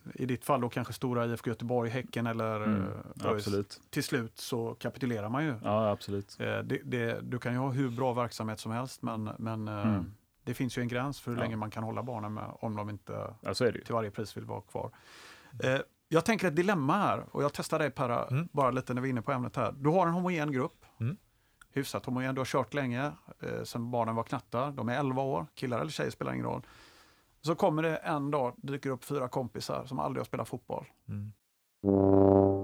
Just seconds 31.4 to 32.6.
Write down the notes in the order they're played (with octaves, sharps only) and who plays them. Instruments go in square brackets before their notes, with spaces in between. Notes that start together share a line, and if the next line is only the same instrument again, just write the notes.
[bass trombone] G2